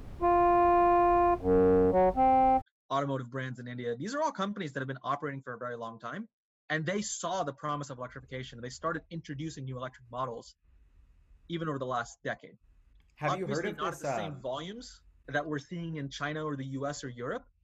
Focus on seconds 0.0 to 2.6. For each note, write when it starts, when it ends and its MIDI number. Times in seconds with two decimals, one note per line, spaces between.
0.22 1.34 65
1.41 1.91 42
1.92 2.09 54
2.17 2.57 60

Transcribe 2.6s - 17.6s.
automotive brands in India. These are all companies that have been operating for a very long time, and they saw the promise of electrification. They started introducing new electric models even over the last decade. Have you heard of not this? at the same um, volumes that we're seeing in China or the U.S. or Europe,